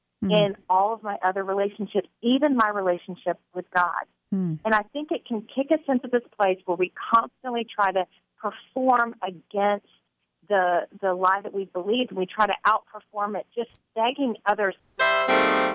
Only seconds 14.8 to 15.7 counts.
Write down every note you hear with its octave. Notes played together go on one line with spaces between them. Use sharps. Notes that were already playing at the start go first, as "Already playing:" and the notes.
G3 C5 E5
G#2 D#3 G3 A3 A#3 C4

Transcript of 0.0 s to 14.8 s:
mm. in all of my other relationships, even my relationship with God. Mm. And I think it can kick us into this place where we constantly try to perform against the the lie that we believe and we try to outperform it just begging others